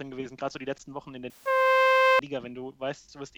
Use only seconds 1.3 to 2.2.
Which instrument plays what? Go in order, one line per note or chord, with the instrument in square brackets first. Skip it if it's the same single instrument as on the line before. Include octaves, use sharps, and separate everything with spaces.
[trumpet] C5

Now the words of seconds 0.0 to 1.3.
drin gewesen, gerade so die letzten Wochen in der